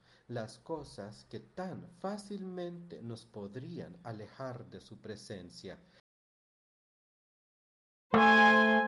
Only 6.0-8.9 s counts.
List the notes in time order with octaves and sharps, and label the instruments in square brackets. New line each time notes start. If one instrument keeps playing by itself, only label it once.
[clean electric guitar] A3 [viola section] C5 G#5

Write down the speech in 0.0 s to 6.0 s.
las cosas que tan fácilmente nos podrían alejar de su presencia.